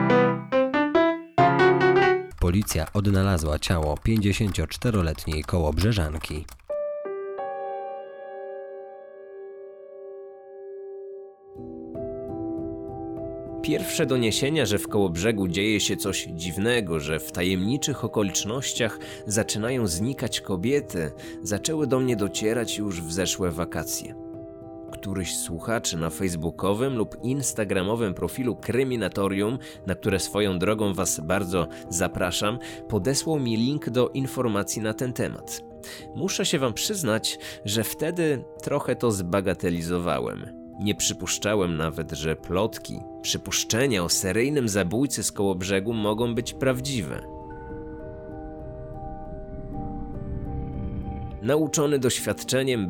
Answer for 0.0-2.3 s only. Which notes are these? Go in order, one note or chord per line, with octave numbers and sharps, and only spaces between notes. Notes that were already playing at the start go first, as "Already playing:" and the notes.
Already playing: C3 E3 G3
B3
C4
D4
E4
C#3 F3 F4
F#4
F#4
G4
F#4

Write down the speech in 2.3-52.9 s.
Policja odnalazła ciało 54-letniej kołobrzeżanki. Pierwsze doniesienia, że w Kołobrzegu dzieje się coś dziwnego, że w tajemniczych okolicznościach zaczynają znikać kobiety, zaczęły do mnie docierać już w zeszłe wakacje. Któryś z słuchaczy na facebookowym lub instagramowym profilu Kryminatorium, na które swoją drogą Was bardzo zapraszam, podesłał mi link do informacji na ten temat. Muszę się Wam przyznać, że wtedy trochę to zbagatelizowałem. Nie przypuszczałem nawet, że plotki, przypuszczenia o seryjnym zabójcy z koło brzegu mogą być prawdziwe. Nauczony doświadczeniem